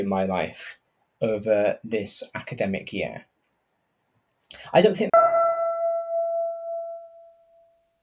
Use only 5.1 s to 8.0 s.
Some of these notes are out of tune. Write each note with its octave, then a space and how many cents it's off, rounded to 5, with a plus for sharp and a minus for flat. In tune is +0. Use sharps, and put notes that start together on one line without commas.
E5 +30